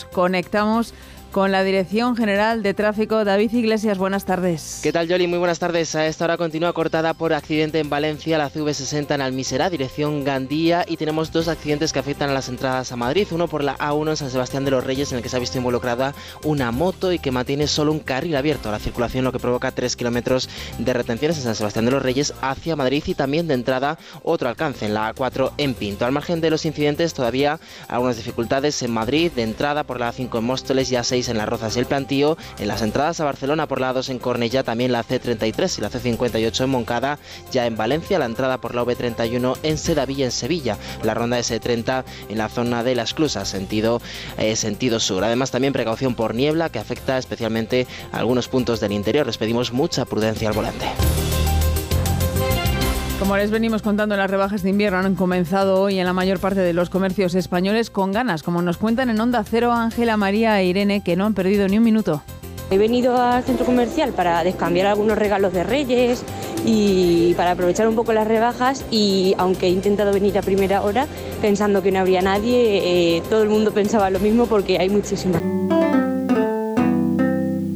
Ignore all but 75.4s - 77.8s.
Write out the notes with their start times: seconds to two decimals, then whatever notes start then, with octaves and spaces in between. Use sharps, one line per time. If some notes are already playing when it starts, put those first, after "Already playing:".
Already playing: G2 F#3 D4
75.70 E4
75.81 D4
75.93 C4
76.29 B3
76.35 A3
76.77 G2 E3 B3
77.19 C4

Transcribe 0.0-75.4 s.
Conectamos con la Dirección General de Tráfico. David Iglesias, buenas tardes. ¿Qué tal, Yoli? Muy buenas tardes. A esta hora continúa cortada por accidente en Valencia la CV60 en Almiserá, dirección Gandía, y tenemos dos accidentes que afectan a las entradas a Madrid. Uno por la A1 en San Sebastián de los Reyes, en el que se ha visto involucrada una moto y que mantiene solo un carril abierto a la circulación, lo que provoca 3 kilómetros de retenciones en San Sebastián de los Reyes hacia Madrid y también de entrada otro alcance en la A4 en Pinto. Al margen de los incidentes, todavía algunas dificultades en Madrid, de entrada por la A5 en Móstoles y A6 en Las Rozas y el Plantío, en las entradas a Barcelona por la 2 en Cornellá, también la C33 y la C58 en Moncada, ya en Valencia la entrada por la V31 en Sedavilla en Sevilla, la ronda S30 en la zona de las Clusas, sentido, eh, sentido sur. Además también precaución por niebla que afecta especialmente a algunos puntos del interior. Les pedimos mucha prudencia al volante. Como les venimos contando, las rebajas de invierno han comenzado hoy en la mayor parte de los comercios españoles con ganas, como nos cuentan en Onda Cero Ángela, María e Irene, que no han perdido ni un minuto. He venido al centro comercial para descambiar algunos regalos de Reyes y para aprovechar un poco las rebajas y aunque he intentado venir a primera hora pensando que no habría nadie, eh, todo el mundo pensaba lo mismo porque hay muchísima